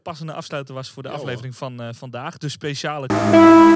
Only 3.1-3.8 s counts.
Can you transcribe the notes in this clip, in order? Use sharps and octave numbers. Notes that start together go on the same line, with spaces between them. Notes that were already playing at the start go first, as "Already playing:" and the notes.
Already playing: A1 G#2
E4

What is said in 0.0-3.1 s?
passende afsluiter was voor de Ja, aflevering van eh, vandaag. De speciale